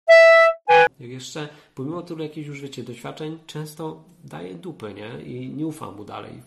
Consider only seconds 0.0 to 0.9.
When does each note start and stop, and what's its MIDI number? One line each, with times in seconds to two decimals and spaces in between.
0.09 0.45 76
0.68 0.83 71
0.68 0.83 79
0.68 0.83 80